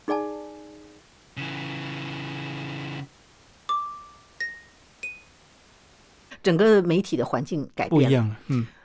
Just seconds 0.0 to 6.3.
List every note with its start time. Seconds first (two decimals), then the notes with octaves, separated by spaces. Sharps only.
0.08 D#4 G#4 D5 G#5 A5
1.37 C#3 E3
3.69 D6
4.40 A#6
5.03 D#7